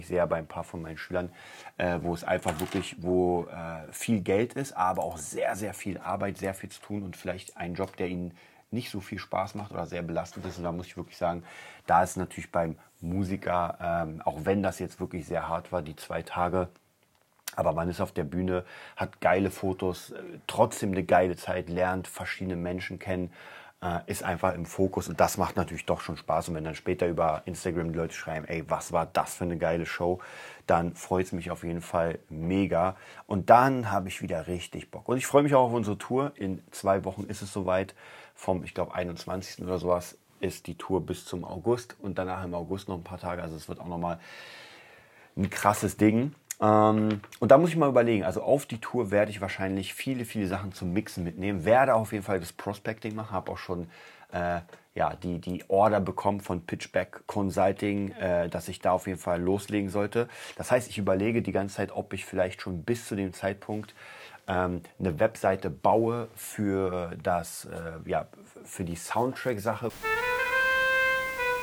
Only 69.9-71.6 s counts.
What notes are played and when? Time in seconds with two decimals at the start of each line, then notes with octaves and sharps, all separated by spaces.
70.04 A4
70.16 A#4
70.22 B4
70.39 C5
70.45 B4
70.51 C5
71.38 B4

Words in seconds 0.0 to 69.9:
ich sehe ja bei ein paar von meinen Schülern, äh, wo es einfach wirklich, wo äh, viel Geld ist, aber auch sehr, sehr viel Arbeit, sehr viel zu tun und vielleicht ein Job, der ihnen nicht so viel Spaß macht oder sehr belastend ist. Und da muss ich wirklich sagen, da ist natürlich beim Musiker, ähm, auch wenn das jetzt wirklich sehr hart war, die zwei Tage, aber man ist auf der Bühne, hat geile Fotos, äh, trotzdem eine geile Zeit, lernt verschiedene Menschen kennen, äh, ist einfach im Fokus und das macht natürlich doch schon Spaß. Und wenn dann später über Instagram die Leute schreiben, ey, was war das für eine geile Show, dann freut es mich auf jeden Fall mega. Und dann habe ich wieder richtig Bock. Und ich freue mich auch auf unsere Tour. In zwei Wochen ist es soweit. Vom, ich glaube, 21. oder sowas ist die Tour bis zum August und danach im August noch ein paar Tage. Also es wird auch nochmal ein krasses Ding. Ähm, und da muss ich mal überlegen, also auf die Tour werde ich wahrscheinlich viele, viele Sachen zum Mixen mitnehmen, werde auf jeden Fall das Prospecting machen, habe auch schon äh, ja, die, die Order bekommen von Pitchback Consulting, äh, dass ich da auf jeden Fall loslegen sollte. Das heißt, ich überlege die ganze Zeit, ob ich vielleicht schon bis zu dem Zeitpunkt ähm, eine Webseite baue für das, äh, ja, für die Soundtrack-Sache